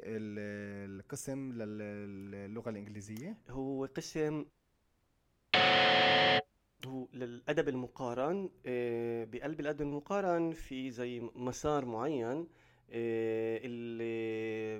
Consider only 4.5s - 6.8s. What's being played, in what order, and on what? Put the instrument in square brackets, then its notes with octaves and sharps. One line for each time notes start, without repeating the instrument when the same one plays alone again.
[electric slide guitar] A4 C5 C#5 F#5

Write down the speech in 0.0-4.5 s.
القسم للغة الإنجليزية. هو قسم